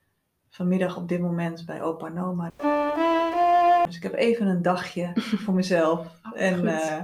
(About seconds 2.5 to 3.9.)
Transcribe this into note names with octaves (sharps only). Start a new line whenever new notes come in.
D4
E4
F4